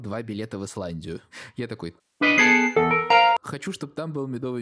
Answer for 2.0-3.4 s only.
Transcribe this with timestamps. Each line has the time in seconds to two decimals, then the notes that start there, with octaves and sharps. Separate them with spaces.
2.21 D4 B4 D#5
2.38 B3 G#4 A4 C7
2.76 E2 A4
2.91 A#4
3.10 A#4 C5 F5 A#5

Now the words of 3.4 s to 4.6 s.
хочу, чтобы там был медовый